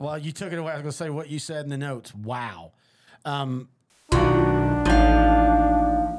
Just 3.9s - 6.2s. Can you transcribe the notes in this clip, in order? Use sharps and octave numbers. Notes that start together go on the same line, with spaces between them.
B1 D#3 D4 F4 F#4
A1 D#2 F3 F5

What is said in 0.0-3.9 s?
Well, you took it away. I was going to say what you said in the notes. Wow. Um,